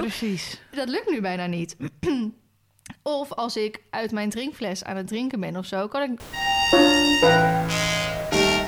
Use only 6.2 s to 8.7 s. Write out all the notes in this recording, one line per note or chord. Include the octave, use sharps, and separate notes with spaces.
G5 A#5
D4 F4 C#5
A1 E4 B4 F5 G5
G#3 D#5
D#2 G3 A3 A#4